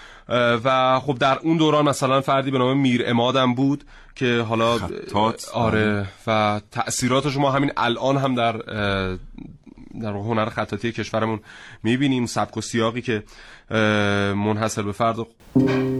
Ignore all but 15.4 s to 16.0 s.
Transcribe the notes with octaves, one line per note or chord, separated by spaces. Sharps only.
C3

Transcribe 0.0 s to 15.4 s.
و خب در اون دوران مثلا فردی به نام میر امادم بود که حالا خطاط. آره و تأثیراتش ما همین الان هم در در هنر خطاطی کشورمون می‌بینیم. سبک و سیاقی که منحصر به فرد